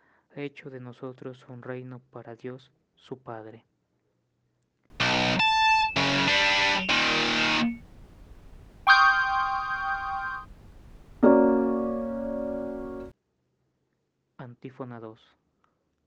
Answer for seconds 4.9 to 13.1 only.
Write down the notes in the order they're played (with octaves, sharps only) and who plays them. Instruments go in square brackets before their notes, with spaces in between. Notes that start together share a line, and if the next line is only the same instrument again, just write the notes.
[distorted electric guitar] B1
A5
F#2 C#3
G3 D4
A#2 D#3
[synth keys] G5 C6 C#6 D#6 F6 G6
[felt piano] A#3 C#4 F#4 D5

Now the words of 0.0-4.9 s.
ha hecho de nosotros un reino para Dios, su Padre.